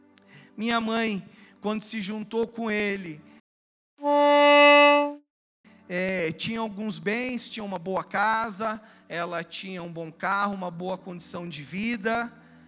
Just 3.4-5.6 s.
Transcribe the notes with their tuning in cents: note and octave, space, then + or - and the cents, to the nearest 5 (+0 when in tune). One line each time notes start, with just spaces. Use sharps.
D4 -25